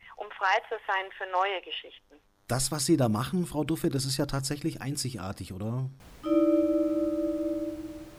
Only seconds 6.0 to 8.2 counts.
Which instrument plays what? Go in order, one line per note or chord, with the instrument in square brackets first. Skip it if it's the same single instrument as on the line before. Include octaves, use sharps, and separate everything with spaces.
[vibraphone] D#4 E4 D5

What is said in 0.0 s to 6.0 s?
um frei zu sein für neue Geschichten. Das, was Sie da machen, Frau Duffe, das ist ja tatsächlich einzigartig, oder?